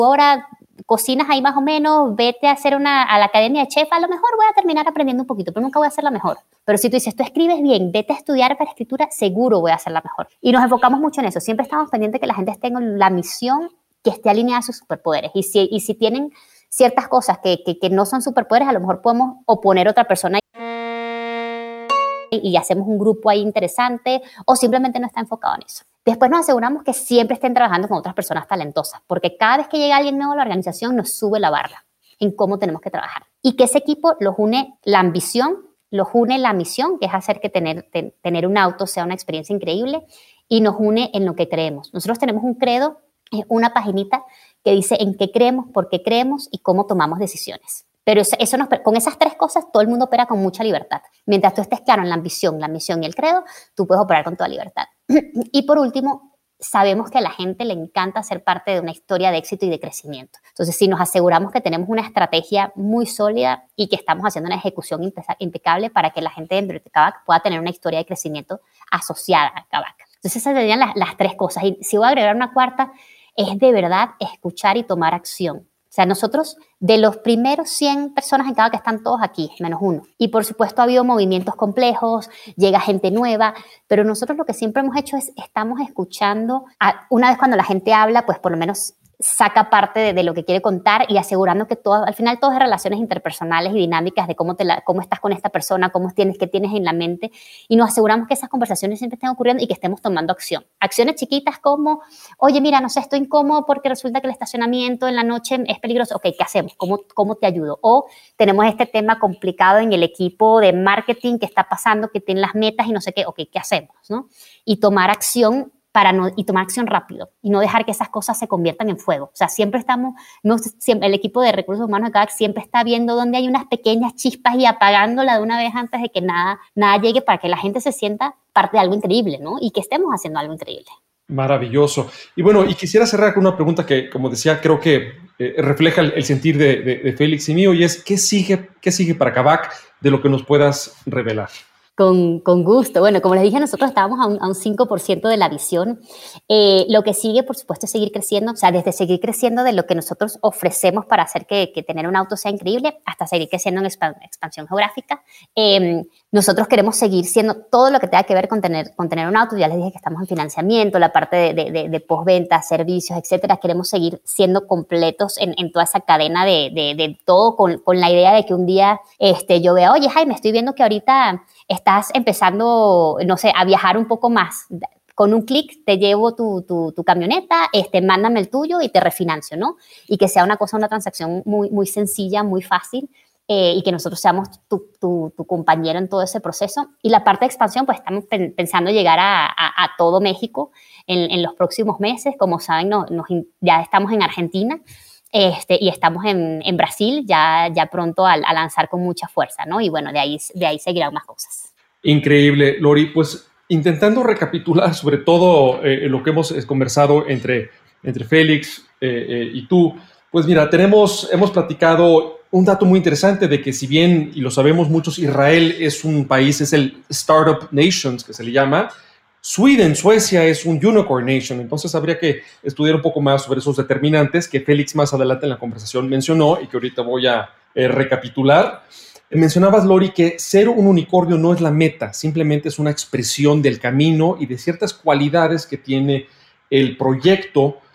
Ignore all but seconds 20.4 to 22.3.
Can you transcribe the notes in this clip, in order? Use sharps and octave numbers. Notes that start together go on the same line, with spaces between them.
A#3
C#5